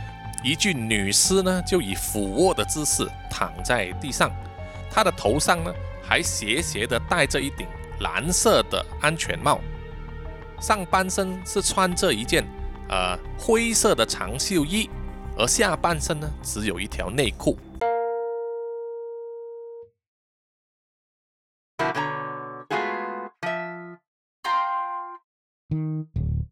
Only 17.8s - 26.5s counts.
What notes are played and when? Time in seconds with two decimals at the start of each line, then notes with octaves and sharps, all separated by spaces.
17.81 A#4 F5
21.79 B2 D3 F3 E4 F#4 A#4
21.95 B2 D3 C#5 A5 A#5
22.70 G#3 A3 B3 F4 F#4 G#4
23.43 F3 E5
24.44 F4 G5 A#5 C6
25.71 D#3
26.16 D1